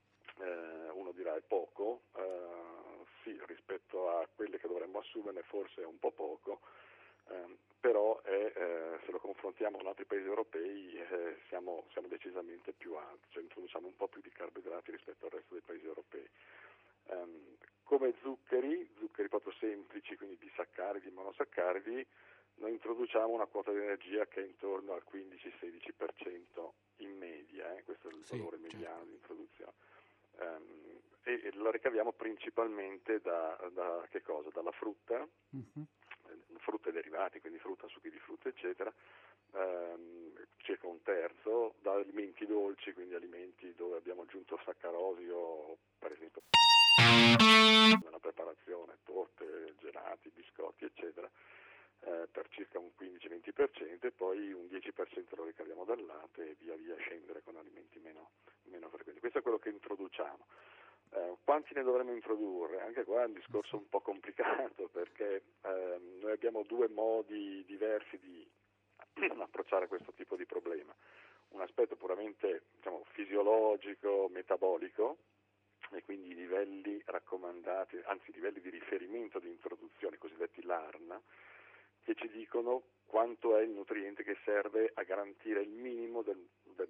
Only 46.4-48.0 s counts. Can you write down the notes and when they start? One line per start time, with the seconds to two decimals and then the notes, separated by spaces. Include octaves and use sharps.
46.54 A#5
46.99 A#2
47.40 A3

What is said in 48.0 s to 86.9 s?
nella preparazione, torte, gelati, biscotti, eccetera eh, per circa un 15-20% e poi un 10% lo ricaviamo dal latte e via via scendere con alimenti meno, meno frequenti. Questo è quello che introduciamo. Eh, quanti ne dovremmo introdurre? Anche qua è un discorso un po' complicato perché eh, noi abbiamo due modi diversi di approcciare questo tipo di problema. Un aspetto puramente diciamo, fisiologico, metabolico, e quindi i livelli raccomandati, anzi i livelli di riferimento di introduzione, cosiddetti LARN, che ci dicono quanto è il nutriente che serve a garantire il minimo del, del